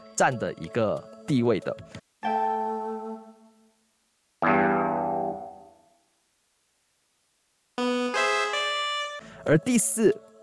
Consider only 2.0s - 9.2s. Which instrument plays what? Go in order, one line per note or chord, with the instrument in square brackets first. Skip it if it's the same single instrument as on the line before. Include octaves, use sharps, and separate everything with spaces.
[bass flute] A3 [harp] E5 G5 A5
[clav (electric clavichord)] E2 G2
[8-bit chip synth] B3
G#4 C5 E5
D5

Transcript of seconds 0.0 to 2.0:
占的一个地位的。